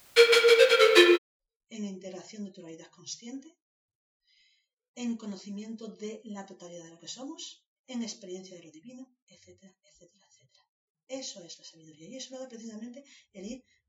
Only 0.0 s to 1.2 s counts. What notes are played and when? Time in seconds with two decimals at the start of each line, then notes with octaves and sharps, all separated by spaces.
0.17 A#4
0.32 A#4
0.48 A#4
0.59 C5
0.69 A#4
0.80 A4
0.96 F4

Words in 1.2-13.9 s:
en integración de totalidad consciente, en conocimiento de la totalidad de lo que somos en experiencia de lo divino, etcétera, etcétera, etcétera. Eso es la sabiduría y eso lo da precisamente el ir